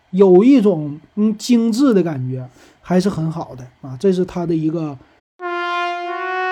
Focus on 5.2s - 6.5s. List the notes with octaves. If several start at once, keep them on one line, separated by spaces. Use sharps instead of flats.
F4
F#4